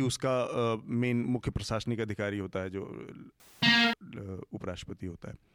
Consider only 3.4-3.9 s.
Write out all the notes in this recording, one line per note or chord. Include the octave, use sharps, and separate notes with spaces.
A#3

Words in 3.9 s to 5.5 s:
उपराष्ट्रपति होता है।